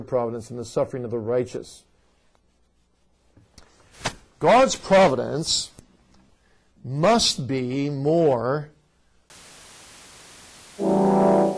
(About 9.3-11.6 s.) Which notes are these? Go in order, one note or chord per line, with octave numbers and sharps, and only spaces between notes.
A1 E2 A2 E3 F#3 G3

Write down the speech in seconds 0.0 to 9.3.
of providence and the suffering of the righteous. God's providence must be more